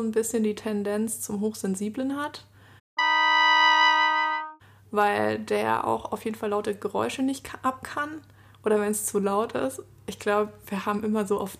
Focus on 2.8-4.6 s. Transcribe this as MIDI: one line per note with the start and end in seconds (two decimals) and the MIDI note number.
2.99 4.52 63
2.99 4.38 83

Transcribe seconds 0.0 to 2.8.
ein bisschen die Tendenz zum Hochsensiblen hat